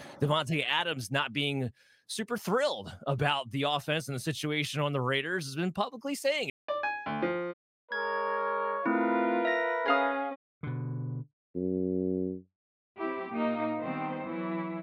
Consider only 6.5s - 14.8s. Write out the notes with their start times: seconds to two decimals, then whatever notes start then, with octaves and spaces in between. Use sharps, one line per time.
6.68 D5
6.83 G#5
7.06 D2
7.22 F3
7.92 G#3 A#4 C#5 G#6
8.86 A3 C4 E4 F4 A#4 B4
9.45 E5 A#6
9.86 C#4 G#4 F5 D#6
10.63 B2 D3
11.55 F#2
12.99 F#3 C4 E4 G4
13.31 A#2 A#3 D#4
13.80 D#3 G3 B3 C4 C5
14.27 E3 F#3 E4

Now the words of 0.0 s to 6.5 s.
Davante Adams not being super thrilled about the offense and the situation on the Raiders has been publicly saying